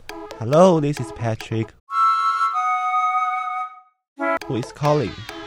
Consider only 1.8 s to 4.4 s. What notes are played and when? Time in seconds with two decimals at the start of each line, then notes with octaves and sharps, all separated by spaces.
1.90 C6 C#6 E6 F6
2.52 F#5 D#6
4.18 C#4 E4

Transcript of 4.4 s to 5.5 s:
Who is calling?